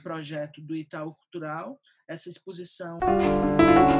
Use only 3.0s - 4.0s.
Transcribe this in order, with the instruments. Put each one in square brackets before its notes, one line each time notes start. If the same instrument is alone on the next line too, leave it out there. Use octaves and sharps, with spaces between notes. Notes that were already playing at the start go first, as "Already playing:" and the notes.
[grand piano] F#4
[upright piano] G3 [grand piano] F4
[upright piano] D3
D3
[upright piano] D3 [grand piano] E4
[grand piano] F4
[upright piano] C#4 [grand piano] F#4